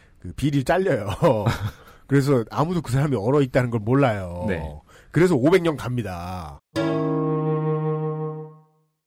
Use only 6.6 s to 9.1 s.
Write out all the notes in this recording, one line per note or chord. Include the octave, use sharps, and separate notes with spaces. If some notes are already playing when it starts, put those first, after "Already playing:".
D#3 C#4 E4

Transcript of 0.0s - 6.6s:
그 비리 잘려요. 그래서 아무도 그 사람이 얼어 있다는 걸 몰라요. 네. 그래서 500년 갑니다.